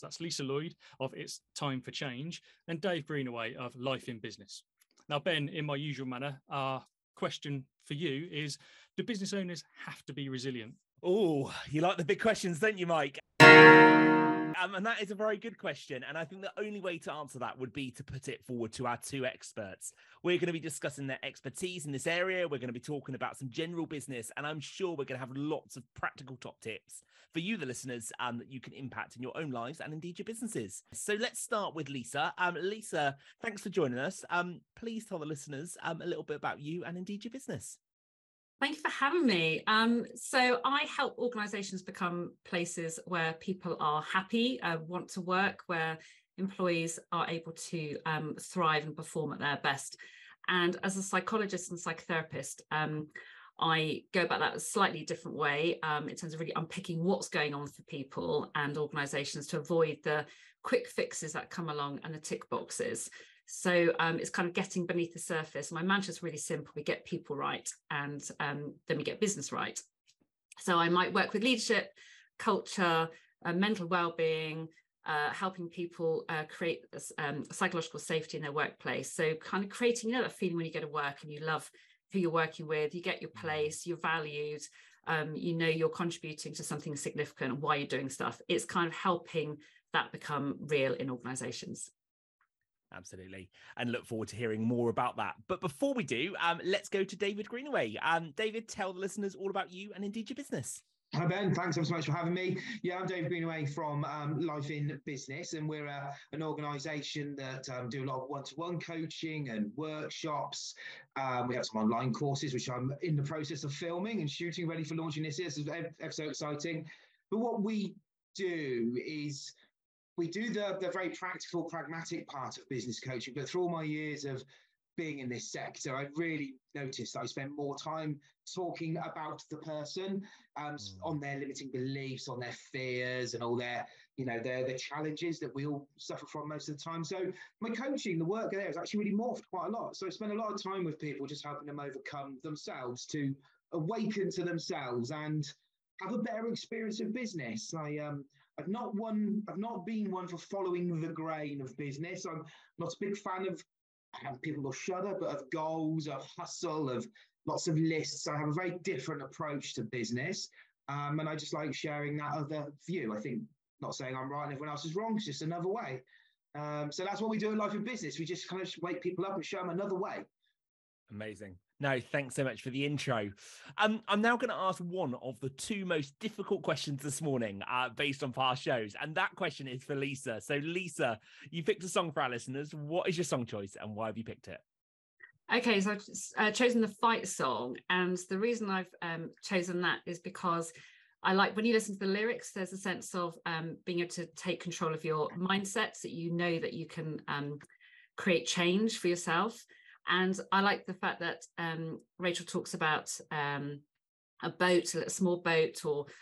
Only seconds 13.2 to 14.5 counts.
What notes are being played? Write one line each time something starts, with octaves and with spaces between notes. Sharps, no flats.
D#3 F#3 A#3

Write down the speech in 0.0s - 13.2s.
That's Lisa Lloyd of It's Time for Change and Dave Greenaway of Life in Business. Now, Ben, in my usual manner, our question for you is Do business owners have to be resilient? Oh, you like the big questions, don't you, Mike?